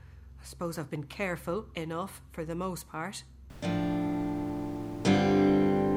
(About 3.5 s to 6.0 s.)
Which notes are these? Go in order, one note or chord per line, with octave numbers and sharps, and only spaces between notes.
A2 F3 D4
G2 D3 G3 C4 F4